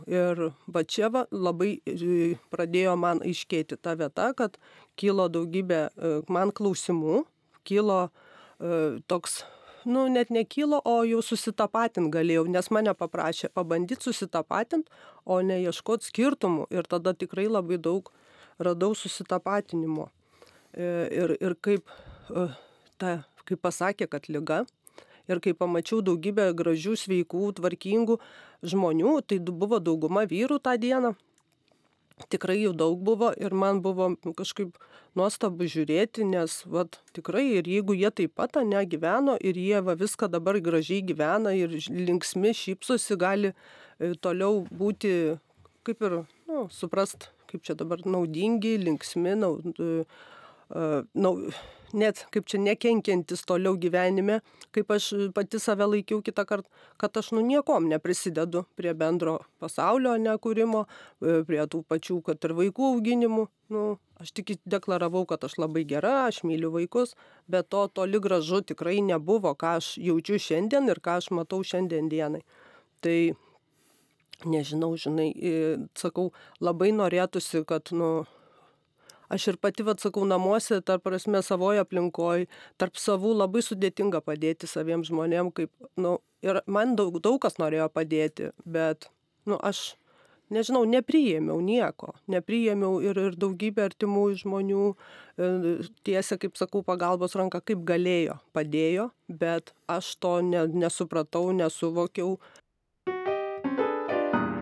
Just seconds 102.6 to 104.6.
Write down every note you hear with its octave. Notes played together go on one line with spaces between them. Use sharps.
F#4
G4 D#5
C4 C#4
D4 G#4 A4 B4
D4 F4 G4 B4 D5 D#5
E2 G2 A#2 A#5 D#6 F#6